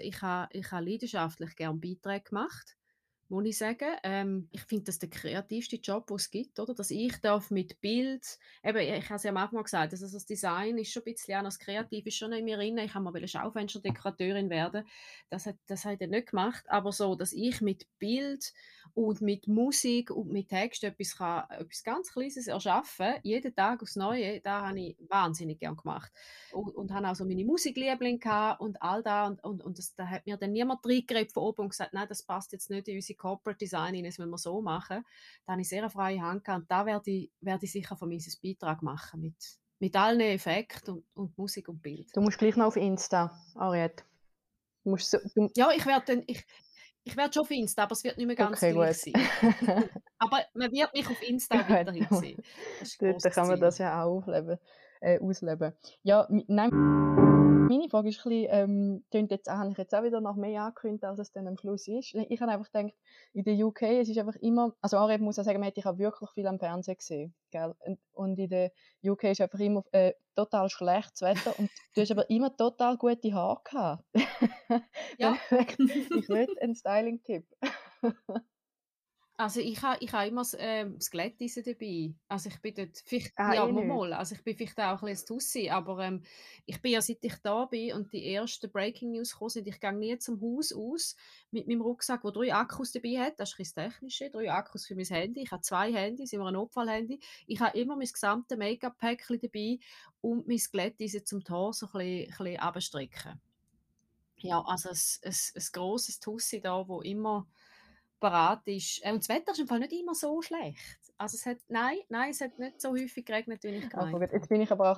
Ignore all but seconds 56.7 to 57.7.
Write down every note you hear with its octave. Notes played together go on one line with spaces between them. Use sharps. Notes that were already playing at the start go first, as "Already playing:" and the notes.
Already playing: D#2 D3 G3
D#2 D3 G3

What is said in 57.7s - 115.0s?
meine Frage ist ein bisschen, ähm, jetzt, habe ich jetzt auch wieder noch mehr angekündigt, als es dann am Schluss ist. Ich habe einfach gedacht, in der UK, es ist einfach immer, also Areb muss auch sagen, man hat ich auch wirklich viel am Fernsehen gesehen, gell? Und, und in der UK ist einfach immer äh, total schlechtes Wetter und du hast aber immer total gute Haare gehabt. ja. ich will einen Styling-Tipp. Also ich habe ich ha immer das, äh, das Glätteisen dabei. Also ich bin dort, vielleicht, ah, ja, mal, also ich bin vielleicht auch ein bisschen Tussi, aber ähm, ich bin ja, seit ich da bin und die ersten Breaking News gekommen sind, ich gehe nie zum Haus aus mit meinem Rucksack, der drei Akkus dabei hat, das ist das Technische, drei Akkus für mein Handy, ich habe zwei Handys, immer ein Notfallhandy, ich habe immer mein gesamtes Make-up-Päckchen dabei und mein Glätteisen zum Tor so ein bisschen, ein bisschen. Ja, also ein, ein, ein grosses Tussi da, wo immer parat ist. Und das Wetter ist im Fall nicht immer so schlecht. Also es hat, nein, nein, es hat nicht so häufig geregnet, wie ich gemeint habe. Jetzt bin ich aber auch